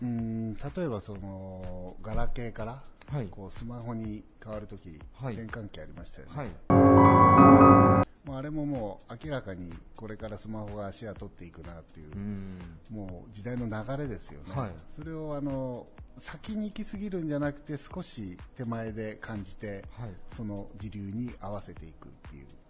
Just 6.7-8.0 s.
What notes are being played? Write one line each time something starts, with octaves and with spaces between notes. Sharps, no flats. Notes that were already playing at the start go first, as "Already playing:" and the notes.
Already playing: G#1 F#2 C#3 C#6
B5
C#6
B5
G#1 F#2 C#3 D#6
C#6
D#6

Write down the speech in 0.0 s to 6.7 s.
うん例えばそのガラケーから、はい、こうスマホに変わるとき、はい、転換期ありましたよね、はい、